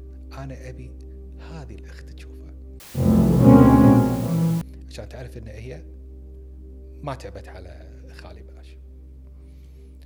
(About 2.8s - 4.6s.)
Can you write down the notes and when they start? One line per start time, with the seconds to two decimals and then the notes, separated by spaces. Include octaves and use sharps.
2.97 F1 B1 E3 A3
3.40 D2 B2 G#3 A#3 C4 C#4
3.85 A#1
4.22 E3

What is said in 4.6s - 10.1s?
عشان تعرف إن هي ما تعبت على خالي بلاش.